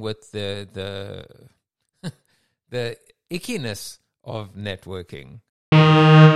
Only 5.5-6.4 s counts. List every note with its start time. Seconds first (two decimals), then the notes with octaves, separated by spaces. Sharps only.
5.72 D#3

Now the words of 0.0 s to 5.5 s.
with the the the ickiness of networking,